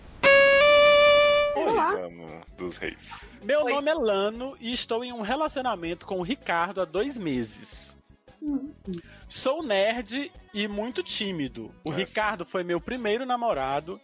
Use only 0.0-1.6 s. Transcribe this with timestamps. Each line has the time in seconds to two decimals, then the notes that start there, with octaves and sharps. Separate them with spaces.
0.24 C#5
0.61 D5